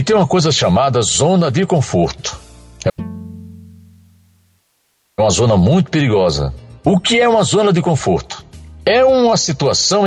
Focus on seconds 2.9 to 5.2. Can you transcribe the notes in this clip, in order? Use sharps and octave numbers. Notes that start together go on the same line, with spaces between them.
F#2 F3 G3 A3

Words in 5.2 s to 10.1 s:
uma zona muito perigosa. O que é uma zona de conforto? É uma situação